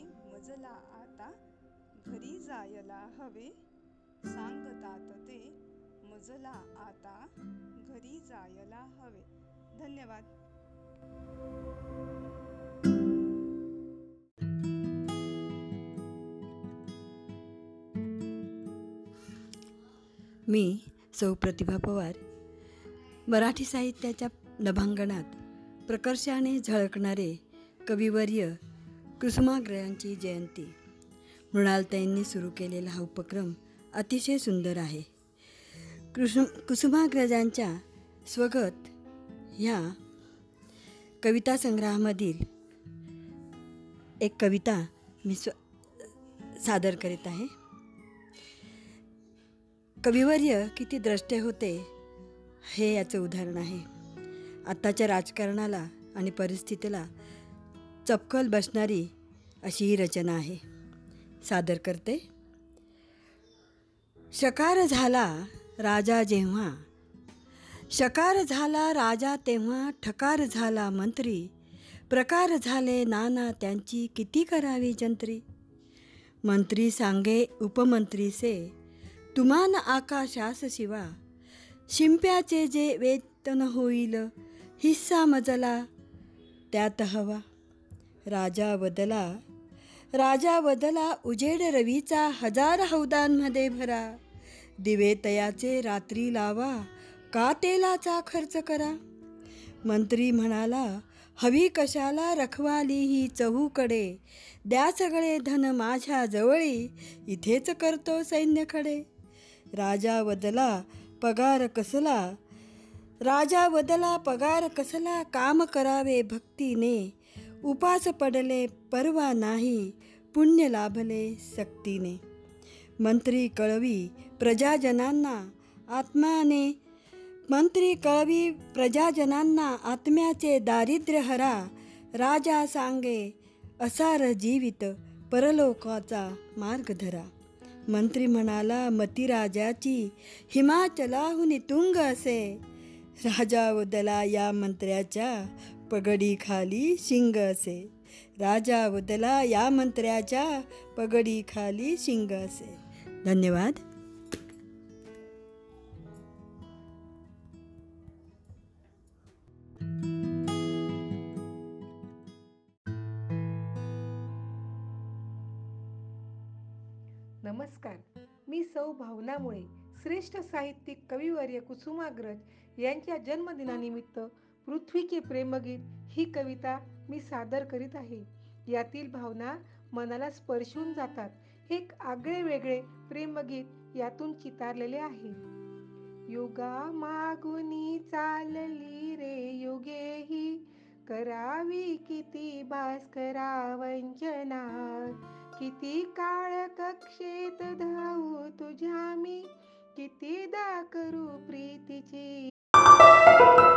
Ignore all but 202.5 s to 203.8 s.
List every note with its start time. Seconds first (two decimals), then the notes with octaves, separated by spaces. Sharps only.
202.74 D6
202.86 D6
203.00 E5
203.27 F5
203.40 B4
203.58 E6